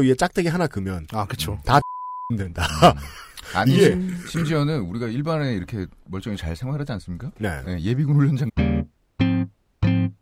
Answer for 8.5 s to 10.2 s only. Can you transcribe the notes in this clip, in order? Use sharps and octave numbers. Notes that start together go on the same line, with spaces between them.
D#2 C#3 G3 A#3
G#2 F3 C4
G#2 F3 C4